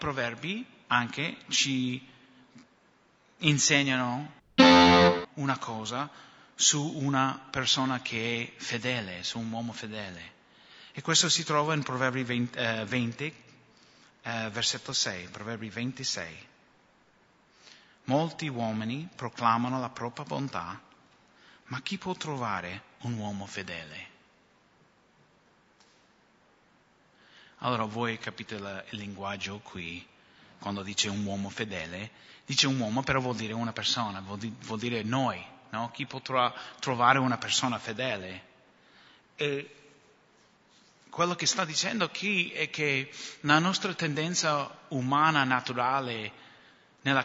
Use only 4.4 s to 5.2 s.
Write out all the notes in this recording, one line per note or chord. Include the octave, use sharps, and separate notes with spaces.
C4 A4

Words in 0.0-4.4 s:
proverbi anche ci insegnano